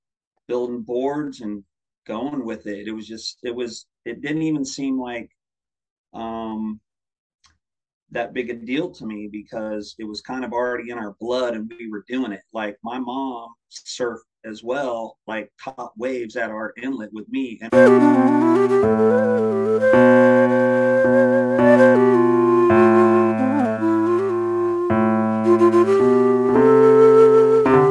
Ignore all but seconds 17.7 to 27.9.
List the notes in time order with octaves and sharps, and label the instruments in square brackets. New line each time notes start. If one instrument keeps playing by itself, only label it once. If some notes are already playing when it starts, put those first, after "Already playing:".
[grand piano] B2 [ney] C5
[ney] G4
D4
C4
D4
E4
G4
G4
[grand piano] A2 [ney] A4
[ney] A4
B4
C5
B4
A4
G4
A4
C5
[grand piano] B2
[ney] C5
[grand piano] B2
[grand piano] B2 [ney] D5
[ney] C5
G4
F4
[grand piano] A2
[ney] C4
D4
B3
A3
E4
F4
G4
F4
[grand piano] A2
[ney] F4
F4
F4
G4
[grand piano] B2
B2
[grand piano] C3 [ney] A4
[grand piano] C3 [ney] G4
[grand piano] D3